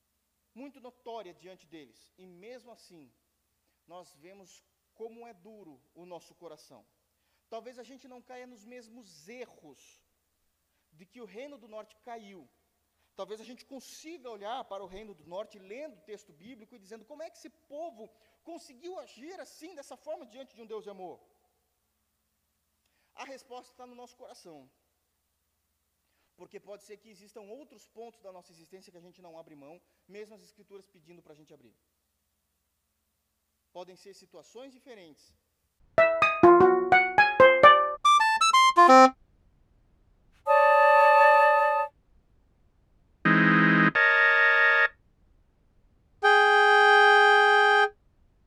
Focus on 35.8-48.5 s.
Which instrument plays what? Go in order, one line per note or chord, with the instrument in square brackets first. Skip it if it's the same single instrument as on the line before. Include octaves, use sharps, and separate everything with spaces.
[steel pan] E5
D#6
F4
F#4
F#5
G#5
C5
D5
[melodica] D6
A5
E6
C6
F4
C4
[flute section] C#5 D5 A5 D#6
[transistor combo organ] E3 G#3 C4 D#4
A#4 C#5 D#5 A5
[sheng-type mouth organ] G#4 G5